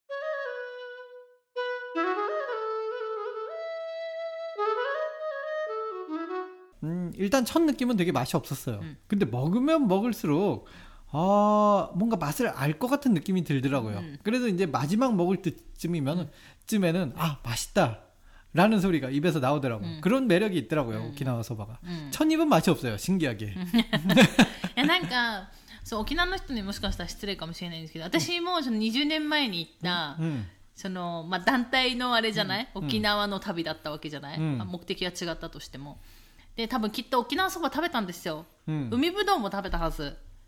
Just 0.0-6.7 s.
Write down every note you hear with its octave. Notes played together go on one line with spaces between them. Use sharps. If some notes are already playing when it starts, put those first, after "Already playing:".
C#5
D#5
C#5
B4
B4
E4
F#4
G#4
D#5
C#5
B4
A4
B4
A4
G#4
B4
A4
E5
G#4
A4
B4
C#5
D#5
D#5
C#5
D#5
A4
F#4
D#4
E4
F#4